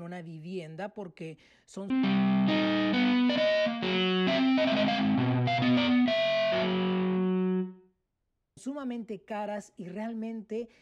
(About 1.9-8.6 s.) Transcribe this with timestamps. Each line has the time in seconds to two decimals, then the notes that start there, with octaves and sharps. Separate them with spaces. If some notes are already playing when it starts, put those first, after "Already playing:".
Already playing: C4
2.03 G3
2.48 D#4
2.93 B3
3.30 D5
3.37 A#3 D#5
3.83 F#3
4.27 C4 E5
4.58 D#5
4.67 E5
4.72 G#3 D#5
4.88 F5
5.18 B2
5.47 F5
5.62 B3
5.77 D5
6.07 A#3 E5
6.52 F#3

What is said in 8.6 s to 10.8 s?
sumamente caras y realmente